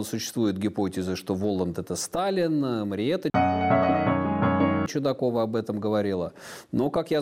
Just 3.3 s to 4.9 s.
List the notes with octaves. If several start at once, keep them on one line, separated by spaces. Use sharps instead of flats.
F#2 D#5 F#5
A3
F#5
F#2 C#5 E5
D#5 F#5
D#3
D#5
F#2 C#5
G#3
F#2 C#5
D#3 C#5